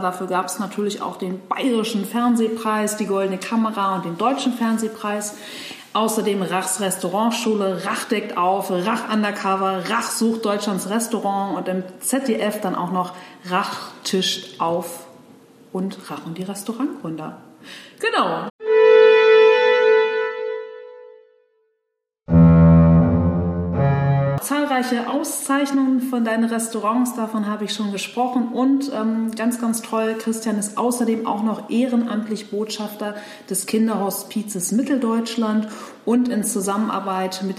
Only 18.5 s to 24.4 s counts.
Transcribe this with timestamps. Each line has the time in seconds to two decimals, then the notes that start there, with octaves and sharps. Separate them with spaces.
18.65 A4 B4
22.30 E2
23.03 F2
23.75 C#3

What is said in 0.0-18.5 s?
Dafür gab es natürlich auch den Bayerischen Fernsehpreis, die Goldene Kamera und den Deutschen Fernsehpreis. Außerdem Rachs Restaurantschule, Rach deckt auf, Rach Undercover, Rach sucht Deutschlands Restaurant und im ZDF dann auch noch Rach tischt auf und Rach und die Restaurantgründer. Genau,